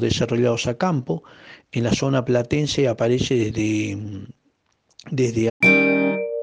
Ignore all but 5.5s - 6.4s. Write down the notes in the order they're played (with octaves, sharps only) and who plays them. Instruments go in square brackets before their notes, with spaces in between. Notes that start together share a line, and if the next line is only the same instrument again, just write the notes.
[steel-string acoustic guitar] D#3 G3 D#4 [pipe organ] C#4 [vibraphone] A#4 D5 [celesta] D7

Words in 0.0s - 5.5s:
desarrollados a campo. En la zona platense aparece desde desde